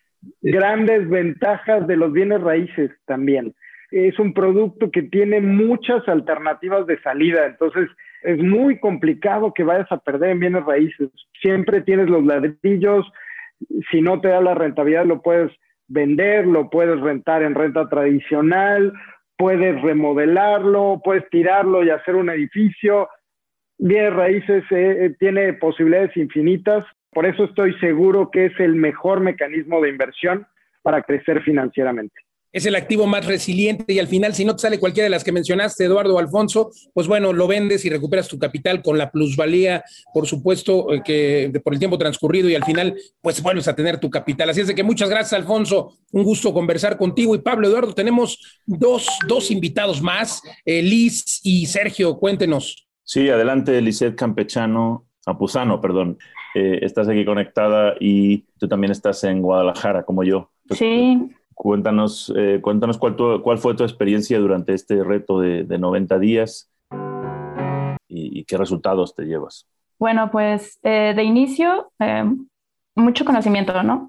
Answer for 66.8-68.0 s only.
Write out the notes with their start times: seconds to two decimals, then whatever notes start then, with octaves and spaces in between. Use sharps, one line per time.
66.91 D3 G3 B3
67.22 D2
67.55 C#3 F#3 A3 C#4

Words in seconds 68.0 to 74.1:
y, qué resultados te llevas. Bueno, pues eh, de inicio, eh, mucho conocimiento, ¿no?